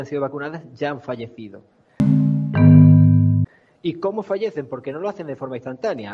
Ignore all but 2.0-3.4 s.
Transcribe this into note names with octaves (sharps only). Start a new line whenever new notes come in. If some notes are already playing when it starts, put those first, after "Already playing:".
Already playing: D3 G#3 C4
G#2 D#3 B3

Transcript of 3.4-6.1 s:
¿Y cómo fallecen? Porque no lo hacen de forma instantánea.